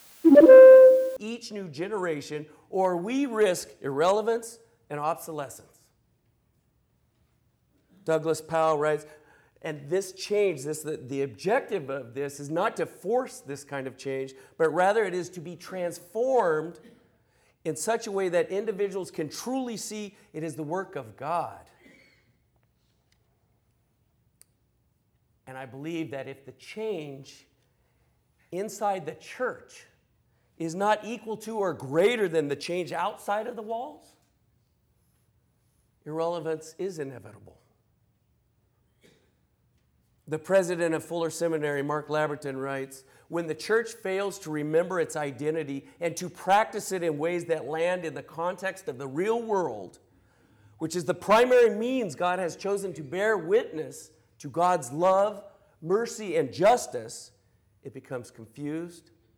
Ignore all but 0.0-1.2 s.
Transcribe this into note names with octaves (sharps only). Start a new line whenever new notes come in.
E4
C#4
D5
E4
C5